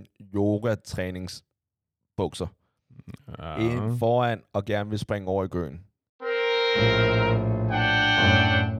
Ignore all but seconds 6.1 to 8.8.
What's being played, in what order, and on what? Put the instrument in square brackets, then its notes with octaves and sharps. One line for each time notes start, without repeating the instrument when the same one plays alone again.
[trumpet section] C4 A#4
[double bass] A#1 A2
[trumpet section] D4 F#5 G5
[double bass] F#2 A2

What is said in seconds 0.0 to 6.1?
yoga-træningsbukser, Ja. en foran og gerne vil springe over i køen.